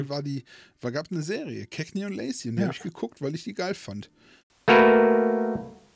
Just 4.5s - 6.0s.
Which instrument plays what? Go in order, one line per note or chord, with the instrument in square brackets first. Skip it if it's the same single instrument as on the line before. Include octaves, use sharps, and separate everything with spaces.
[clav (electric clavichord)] A3 A#3 F#4 A#4 B4